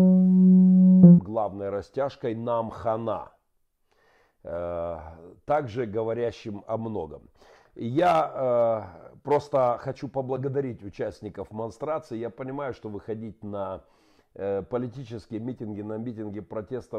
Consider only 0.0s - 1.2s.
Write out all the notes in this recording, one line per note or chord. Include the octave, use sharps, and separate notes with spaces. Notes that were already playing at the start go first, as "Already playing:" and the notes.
Already playing: F#3
F3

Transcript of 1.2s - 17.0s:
главной растяжкой «Нам хана», э, также говорящим о многом. Я э, просто хочу поблагодарить участников монстрации. Я понимаю, что выходить на э, политические митинги, на митинги протеста